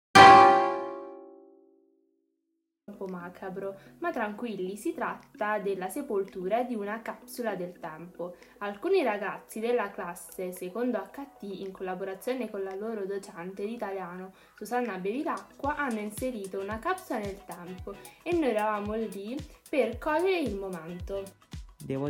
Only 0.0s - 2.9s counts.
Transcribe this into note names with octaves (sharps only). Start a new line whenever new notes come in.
C#4 E4 F4 G4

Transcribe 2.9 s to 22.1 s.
un po' macabro, ma tranquilli, si tratta della sepoltura di una capsula del tempo. Alcuni ragazzi della classe secondo HT, in collaborazione con la loro docente di italiano Susanna Bevilacqua, hanno inserito una capsula nel tempo e noi eravamo lì per cogliere il momento. Devo